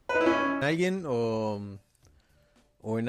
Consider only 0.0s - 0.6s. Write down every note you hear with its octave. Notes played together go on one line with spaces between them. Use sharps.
B4
D#4
E4
C#4